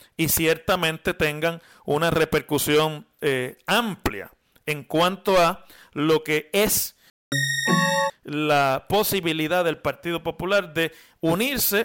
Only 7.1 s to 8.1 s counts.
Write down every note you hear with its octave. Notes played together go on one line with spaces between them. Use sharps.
C#3 A#6
E3 F#3 A#3 C#5 A5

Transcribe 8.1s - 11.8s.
la posibilidad del Partido Popular de unirse,